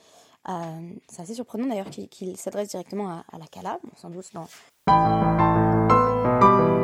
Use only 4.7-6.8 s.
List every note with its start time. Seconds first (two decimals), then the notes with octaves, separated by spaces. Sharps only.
4.87 A1 G5 B5
5.05 A2
5.22 A1
5.38 A2 A5 C6
5.55 A2
5.73 A2
5.90 B3 C6 E6
6.07 B3
6.25 B2
6.41 G3 B5 D6
6.59 E3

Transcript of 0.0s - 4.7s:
euh, c'est assez surprenant d'ailleurs qu'il s'adresse directement à, la Kala, sans doute dans,